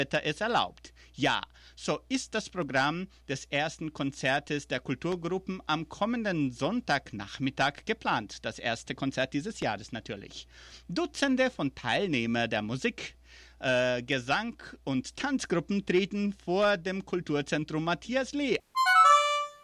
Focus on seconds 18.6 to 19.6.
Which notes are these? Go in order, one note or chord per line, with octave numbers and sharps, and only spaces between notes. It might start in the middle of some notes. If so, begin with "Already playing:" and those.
C6
F#5
E6
D5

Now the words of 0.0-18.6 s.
Wetter es erlaubt. Ja, so ist das Programm des ersten Konzertes der Kulturgruppen am kommenden Sonntagnachmittag geplant. Das erste Konzert dieses Jahres natürlich. Dutzende von Teilnehmern der Musik, äh, Gesang- und Tanzgruppen treten vor dem Kulturzentrum Matthias Lee